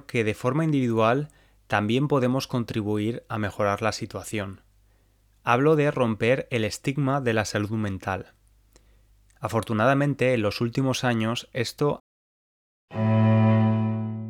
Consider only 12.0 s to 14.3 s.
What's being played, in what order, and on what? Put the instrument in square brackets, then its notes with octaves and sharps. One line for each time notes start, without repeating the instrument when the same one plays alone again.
[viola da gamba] A2 F#3